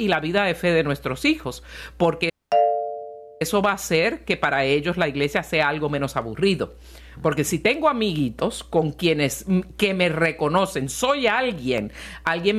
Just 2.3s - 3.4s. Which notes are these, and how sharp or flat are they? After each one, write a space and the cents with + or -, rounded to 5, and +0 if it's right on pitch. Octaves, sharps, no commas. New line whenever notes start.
A4 +15 D5 +15 F5 +0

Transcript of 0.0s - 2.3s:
y la vida de fe de nuestros hijos, porque